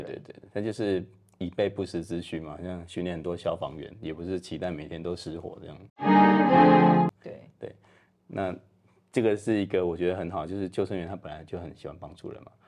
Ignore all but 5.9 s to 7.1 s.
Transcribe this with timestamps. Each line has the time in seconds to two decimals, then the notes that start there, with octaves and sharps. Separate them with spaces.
6.02 D3 G3 A#3 D#4 G#4
6.46 D3 F3 A3 C4 G#4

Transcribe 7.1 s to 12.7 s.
对对，那这个是一个我觉得很好，就是救生员他本来就很喜欢帮助人嘛。